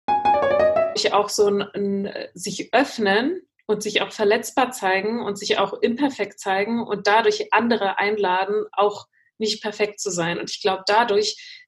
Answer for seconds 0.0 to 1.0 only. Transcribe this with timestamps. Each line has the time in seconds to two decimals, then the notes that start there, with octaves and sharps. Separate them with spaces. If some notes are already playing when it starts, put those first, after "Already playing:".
0.08 G#5
0.25 G#5
0.34 D5
0.42 C#5
0.51 D5
0.59 D#5
0.76 E5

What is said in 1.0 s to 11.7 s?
ich, auch so ein, ein, sich öffnen und sich auch verletzbar zeigen und sich auch imperfekt zeigen und dadurch andere einladen, auch nicht perfekt zu sein. Und ich glaube, dadurch,